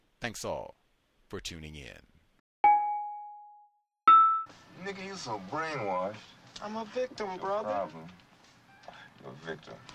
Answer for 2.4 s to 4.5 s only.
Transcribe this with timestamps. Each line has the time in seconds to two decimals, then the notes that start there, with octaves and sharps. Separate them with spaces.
2.64 G#5
4.08 E6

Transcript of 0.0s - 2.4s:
Thanks all for tuning in.